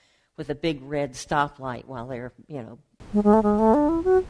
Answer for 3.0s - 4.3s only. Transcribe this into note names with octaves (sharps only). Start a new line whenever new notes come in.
G#3
G#3
A3
G#3
A3
D4
E4
F#4